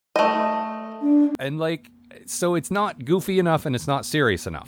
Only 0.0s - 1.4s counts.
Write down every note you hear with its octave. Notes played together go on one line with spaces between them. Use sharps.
A3 D#5
D4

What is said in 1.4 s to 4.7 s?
And like, so it's not goofy enough and it's not serious enough.